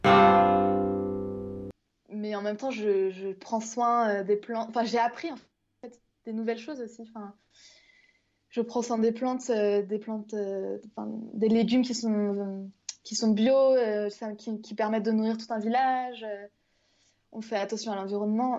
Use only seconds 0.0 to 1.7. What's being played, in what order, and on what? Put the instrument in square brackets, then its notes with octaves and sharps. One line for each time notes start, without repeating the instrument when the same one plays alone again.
[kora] G2 C4 D4 F4